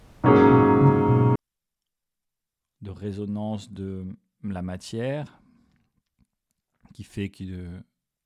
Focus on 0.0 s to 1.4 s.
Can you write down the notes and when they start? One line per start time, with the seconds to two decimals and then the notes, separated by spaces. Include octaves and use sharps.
0.24 G#2 B2 F#3 A#3 C#4 G#4
0.51 B2
0.80 C#3
1.09 B2